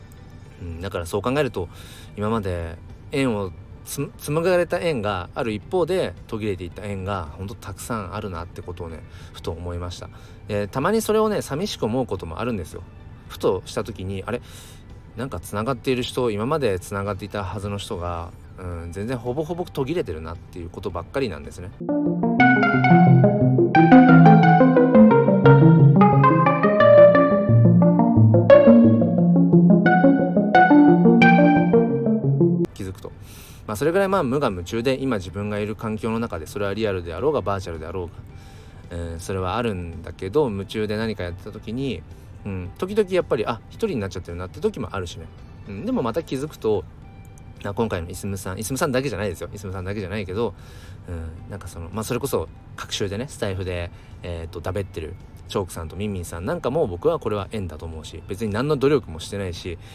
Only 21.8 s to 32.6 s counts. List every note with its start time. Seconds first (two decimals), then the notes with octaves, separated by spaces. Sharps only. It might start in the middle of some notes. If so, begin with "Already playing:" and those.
Already playing: F3 A#3
21.89 D4
22.06 F3
22.23 A#3
22.39 C3 F#5
22.56 G#3
22.63 F5
22.74 C3
22.84 F#5
22.90 F3
23.07 C3
23.24 G#3
23.41 C3
23.58 F3
23.75 E3 G5
23.92 C4 F#5
24.09 E3 F5
24.26 A3 G5
24.43 E3 F#5
24.60 C4 C5
24.76 E3 B4
24.95 A3 C5
25.11 C#3 A#4
25.28 G3
25.44 C#3 A#4
25.61 E3
25.79 C#3
25.96 G3
26.01 G#4
26.13 C#3
26.24 C5
26.30 E3
26.46 C#4 D5
26.63 G#3 D#5
26.80 A#2 D5
26.98 F3 D5
27.15 C#4 D5
27.31 G#3
27.49 A#2
27.65 F3
27.82 D4
27.99 A#3
28.17 A2
28.34 F3
28.50 D4 C#5
28.67 A#3
28.84 A2
29.01 F3
29.18 F3
29.36 C#4
29.53 F3
29.70 G#3
29.86 F3 F#5
30.04 C#4
30.19 F3
30.36 G#3
30.55 F3 F#5
30.70 D4
30.88 F3
31.05 A#3
31.22 F3 G5
31.38 D4
31.56 F3
31.73 A#3
31.90 C#3
32.06 A3
32.24 C#3
32.40 F3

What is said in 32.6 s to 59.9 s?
気づくと、まあ、それぐらいまあ無我夢中で今自分がいる環境の中でそれはリアルであろうがバーチャルであろうが、うん、それはあるんだけど夢中で何かやってた時に、うん、時々やっぱりあ一人になっちゃってるなって時もあるしね、うん、でもまた気づくと今回のイスムさんイスムさんだけじゃないですよ。イスムさんだけじゃないけど、うん、なんかそのまあそれこそ各週でねスタイフでえっ、ー、とだべってるチョークさんとミンミンさんなんかも僕はこれは縁だと思うし別に何の努力もしてないし、